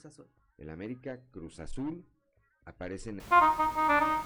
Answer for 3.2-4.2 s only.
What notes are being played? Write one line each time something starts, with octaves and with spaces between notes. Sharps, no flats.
F4
D#4
D#4
D#4
D4
D#4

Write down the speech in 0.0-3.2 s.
Azul. El América, Cruz Azul, aparecen